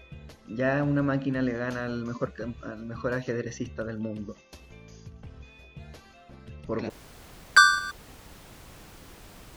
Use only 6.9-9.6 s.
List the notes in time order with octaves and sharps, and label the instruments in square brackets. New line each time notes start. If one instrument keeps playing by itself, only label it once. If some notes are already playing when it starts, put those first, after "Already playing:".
[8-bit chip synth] D6 F#6 G6